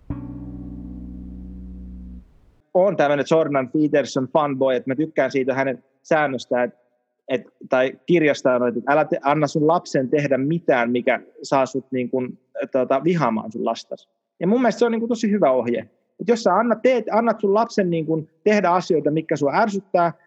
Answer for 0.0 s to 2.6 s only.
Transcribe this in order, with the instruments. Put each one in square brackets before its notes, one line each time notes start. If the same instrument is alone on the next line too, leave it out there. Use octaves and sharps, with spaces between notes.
[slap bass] B1 B2 C#4 D4